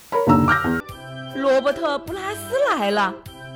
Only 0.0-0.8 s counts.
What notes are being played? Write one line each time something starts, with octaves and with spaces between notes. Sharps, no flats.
A#4 C#5 B5
F#1 D#2 A#2 D3 A#5 E6
D6 F6 G6 A#6
E2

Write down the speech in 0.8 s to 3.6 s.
罗伯特·布拉斯来了，